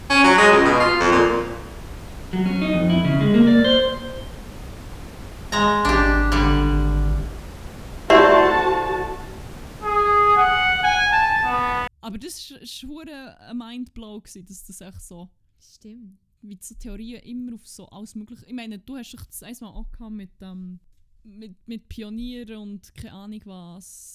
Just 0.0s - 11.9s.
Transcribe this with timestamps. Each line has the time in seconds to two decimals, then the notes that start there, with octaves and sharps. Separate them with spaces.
0.10 C#4
0.24 F#3
0.38 G#3
0.52 C#2
0.65 B2
0.80 F4
1.00 F2
1.12 A#2
2.33 F#3
2.46 C#4
2.62 D#4
2.73 F2
2.90 E4
3.05 C#3
3.21 G#3
3.34 A#3
3.47 D5
3.64 C5
5.52 G#3 A#5
5.85 G#1 D4 G4
6.32 D3 G3
8.10 A3 E4 F#4 G4 C5 D5 A5
9.84 G#4
10.36 F#5
10.83 G#5
11.12 A5
11.45 B3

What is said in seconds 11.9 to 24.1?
Aber das war ist ein Mindblow, dass das echt so, Stimmt. wie so Theorien immer auf so alles mögliche... Ich meine, du hast dich das einmal auch gehabt mit, ähm, mit, mit Pionieren und keine Ahnung was.